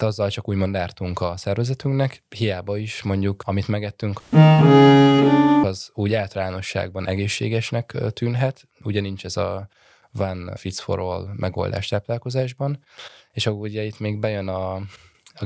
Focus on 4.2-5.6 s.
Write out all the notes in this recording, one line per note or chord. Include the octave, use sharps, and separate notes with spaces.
D#3
C#3 G#4
D4